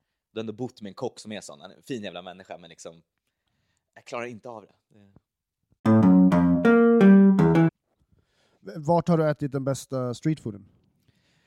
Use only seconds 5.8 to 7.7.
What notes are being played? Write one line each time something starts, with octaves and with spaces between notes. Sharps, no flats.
A2
F#2
F2
A#3
G3
E2
E3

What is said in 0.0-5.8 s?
Du har ändå bott med en kock som är sån, en fin jävla människa, men liksom, jag klarar inte av det.